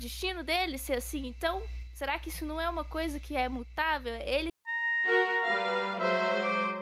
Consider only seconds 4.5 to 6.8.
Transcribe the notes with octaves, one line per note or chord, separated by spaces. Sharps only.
A#5
F#4 A#4
G3 B4 F5
F#3 G#3 C5 E5
D6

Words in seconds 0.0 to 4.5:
destino dele ser assim? Então, será que isso não é uma coisa que é mutável? Ele